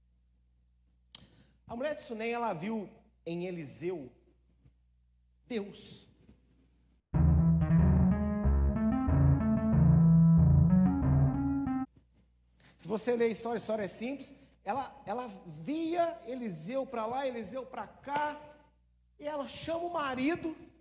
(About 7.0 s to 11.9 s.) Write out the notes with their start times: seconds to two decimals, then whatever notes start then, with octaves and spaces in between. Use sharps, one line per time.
7.14 D#2 C#3 E3
7.61 D#3
7.70 E3
7.78 D#2 C#3 F#3
8.11 G#3
8.44 C#2 C#3
8.76 A3
8.92 C4
9.08 E2 C#3 C#4
9.40 A3
9.57 A3
9.73 D#2 C#3 E3
10.37 E2 C#3
10.70 F#3
10.86 C#4
11.02 D#2 C#3 C4
11.34 C#4
11.67 C4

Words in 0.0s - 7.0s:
A mulher de Sunem, ela viu em Eliseu Deus.